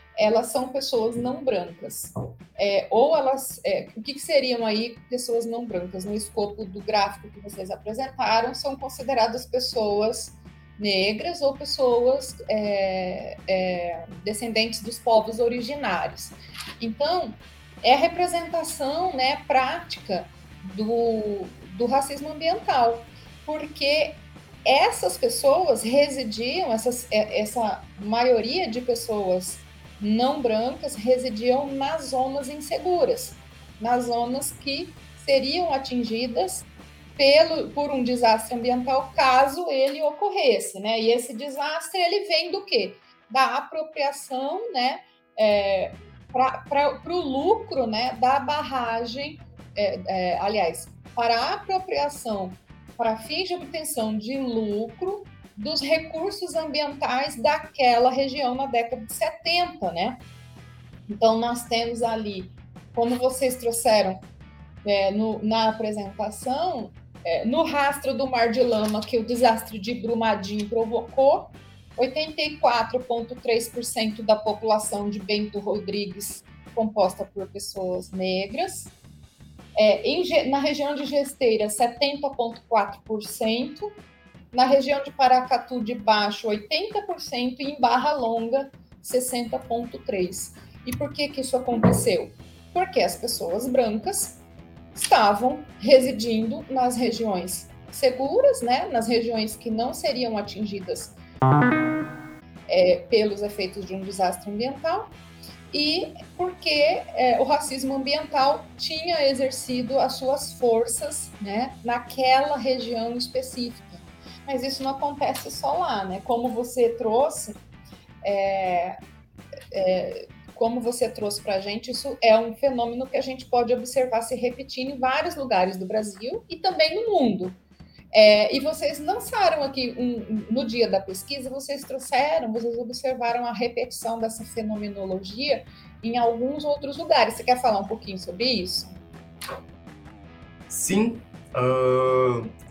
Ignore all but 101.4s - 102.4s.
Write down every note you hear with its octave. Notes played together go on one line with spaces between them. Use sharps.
C3
D3
B3
D#4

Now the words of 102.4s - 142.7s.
é, pelos efeitos de um desastre ambiental, e porque é, o racismo ambiental tinha exercido as suas forças né, naquela região específica. Mas isso não acontece só lá, né? Como você trouxe, é, é, como você trouxe para a gente, isso é um fenômeno que a gente pode observar se repetindo em vários lugares do Brasil e também no mundo. É, e vocês lançaram aqui um, no dia da pesquisa, vocês trouxeram, vocês observaram a repetição dessa fenomenologia em alguns outros lugares. Você quer falar um pouquinho sobre isso? Sim. Uh,